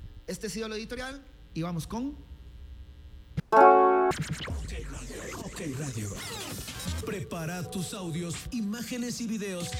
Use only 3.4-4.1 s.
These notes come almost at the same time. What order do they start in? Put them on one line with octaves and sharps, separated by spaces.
A3 C#4 F#4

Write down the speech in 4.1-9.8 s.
Ok Radio. Prepara tus audios, imágenes y videos.